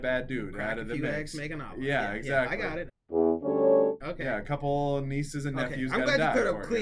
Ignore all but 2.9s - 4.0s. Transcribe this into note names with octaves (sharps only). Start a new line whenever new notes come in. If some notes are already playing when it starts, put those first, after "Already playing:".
E2
D2 D3 G3 C#4 A4 C#5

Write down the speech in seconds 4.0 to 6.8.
Okay. Yeah, a couple nieces and Okay, nephews I'm glad you put for up it, clean